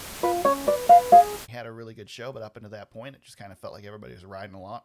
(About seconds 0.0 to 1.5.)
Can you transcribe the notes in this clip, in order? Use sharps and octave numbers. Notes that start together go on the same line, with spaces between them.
F4 B4
C#4 C#5
B4 D5
B4 F5
G#4 F5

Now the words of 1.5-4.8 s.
had a really good show. But up until that point, it just kind of felt like everybody was riding along,